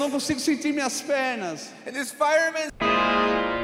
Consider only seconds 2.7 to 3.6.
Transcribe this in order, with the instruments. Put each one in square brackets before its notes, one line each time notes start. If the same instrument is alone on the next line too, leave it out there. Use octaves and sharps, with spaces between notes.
[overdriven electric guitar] A#2 F4 [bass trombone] G#3 [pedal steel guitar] E4 C5 [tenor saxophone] G#4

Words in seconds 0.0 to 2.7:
não consigo sentir minhas pernas. And this fireman